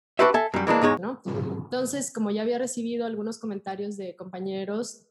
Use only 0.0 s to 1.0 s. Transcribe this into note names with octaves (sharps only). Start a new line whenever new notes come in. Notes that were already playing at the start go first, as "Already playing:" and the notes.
D4 F#4 G4 B4 C5 E5
A4 E5 G#5
F#2 G3
E3 G#3 A#3 D4
E2 G#2 G#3 C#5